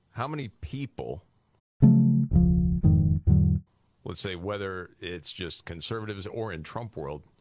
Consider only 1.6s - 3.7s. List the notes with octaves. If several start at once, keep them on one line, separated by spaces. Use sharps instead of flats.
C#3 F3 F#3 A3
E1 C#2 F3
E1 F2 G#2 D#3
E2 G#2 D3 F#3